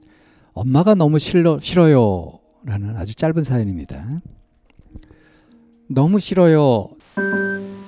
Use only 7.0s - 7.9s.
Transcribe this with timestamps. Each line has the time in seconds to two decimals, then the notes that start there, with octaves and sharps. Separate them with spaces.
7.17 G3 G6
7.33 G3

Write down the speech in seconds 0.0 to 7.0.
엄마가 너무 싫어, 싫어요. 라는 아주 짧은 사연입니다. 너무 싫어요.